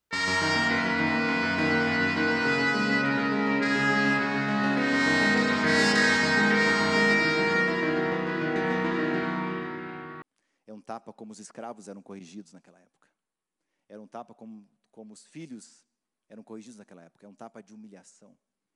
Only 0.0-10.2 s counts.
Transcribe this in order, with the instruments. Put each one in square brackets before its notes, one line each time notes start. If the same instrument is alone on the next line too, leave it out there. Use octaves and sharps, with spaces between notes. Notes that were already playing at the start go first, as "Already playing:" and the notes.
[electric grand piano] F#2 [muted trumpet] A#4
[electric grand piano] F#2
D#3
A#3
[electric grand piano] F#2 [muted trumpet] B4
[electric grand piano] F#2
D#3
A#3
F#2
F#2
D#3
A#3
F#2
F#2
D#3
A#3
C#3
C#3
G#3
C#4
[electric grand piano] C#3 [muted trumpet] A#4
[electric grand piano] C#3
G#3
C#4
[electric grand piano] C#3 [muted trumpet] G#4
[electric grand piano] C#3
G#3
C#4
[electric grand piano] C#3 [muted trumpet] F#4
[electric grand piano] C#3
G#3
C#4
[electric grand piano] B3 [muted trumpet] D#4
[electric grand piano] F#2
D#3
G#3
[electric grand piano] B3 [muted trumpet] D#4
[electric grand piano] F#2
[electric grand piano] D#3 [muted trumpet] C#4
[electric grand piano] G#3
[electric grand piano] B3 [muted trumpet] D#4
[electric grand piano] F#2
D#3
G#3
[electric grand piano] B3 [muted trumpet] A#4
[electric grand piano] F#2
D#3
G#3
E4
D#3
F#3
B3
E4
D#3
F#3
B3
[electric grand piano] E4 [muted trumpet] B4
[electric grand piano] D#3
[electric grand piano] F#3 [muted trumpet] A#4
[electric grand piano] B3
[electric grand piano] E4 [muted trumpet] A#4
[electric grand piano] D#3
F#3